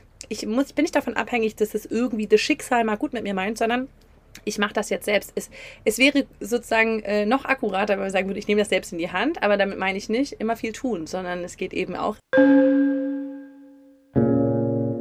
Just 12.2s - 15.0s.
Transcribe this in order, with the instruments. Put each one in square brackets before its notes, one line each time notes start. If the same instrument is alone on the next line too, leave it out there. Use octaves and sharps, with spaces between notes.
[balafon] C#4 C5
[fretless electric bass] A#2 C#3